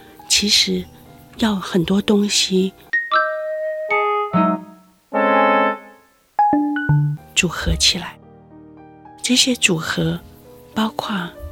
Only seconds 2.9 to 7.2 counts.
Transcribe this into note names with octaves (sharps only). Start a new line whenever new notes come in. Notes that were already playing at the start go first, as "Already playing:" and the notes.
A#6
D#5 D6 E6 G6
G#4 A5 C#7
F#3 G#3 D#4 E5
G#3 C4 C#4 A4 G#5
G#5
D4
F#6
D3